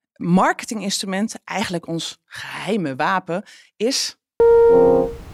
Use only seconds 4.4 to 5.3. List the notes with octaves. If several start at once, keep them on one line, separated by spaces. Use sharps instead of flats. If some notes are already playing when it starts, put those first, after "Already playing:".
Already playing: A#4
C#3 F3 C4